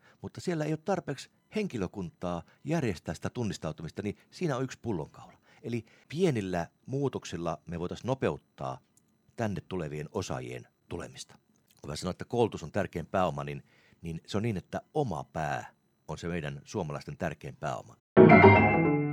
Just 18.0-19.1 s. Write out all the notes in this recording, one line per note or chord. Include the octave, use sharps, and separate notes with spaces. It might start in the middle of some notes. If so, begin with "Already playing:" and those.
G#2 B2 D#3 E3 F#3 A3
G2 F#3 E5 F5 C7 D7
G#1 G#2 G4 A#5 C7
G#1 D2 C7 E7
E3
D3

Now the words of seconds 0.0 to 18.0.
Mutta siellä ei ole tarpeeksi henkilökuntaa järjestää sitä tunnistautumista, niin siinä on yksi pullonkaula. Eli pienillä muutoksilla me voitaisiin nopeuttaa tänne tulevien osaajien tulemista. Kun mä sanoin, että koulutus on tärkein pääoma, niin, niin se on niin, että oma pää on se meidän suomalaisten tärkein pääoma.